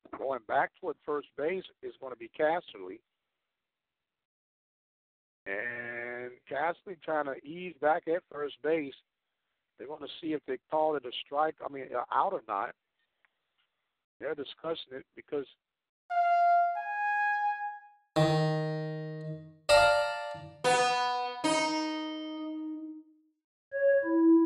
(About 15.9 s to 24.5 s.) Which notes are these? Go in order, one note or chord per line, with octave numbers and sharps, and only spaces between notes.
F5
G#5
D#3
D5 F5 A5 A#5
B3
D#4
C#5
E4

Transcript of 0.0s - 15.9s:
Going back toward first base is going to be Casserly. And Casserly trying to ease back at first base. They want to see if they call it a strike, I mean, out or not. They're discussing it because